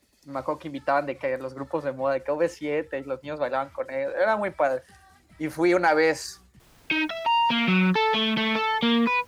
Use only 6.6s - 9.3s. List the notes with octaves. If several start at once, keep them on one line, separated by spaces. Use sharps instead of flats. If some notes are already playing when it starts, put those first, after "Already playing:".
D#4
E5
A#5
A#3
F#3
A4
A3
A3
A4
A#3
B4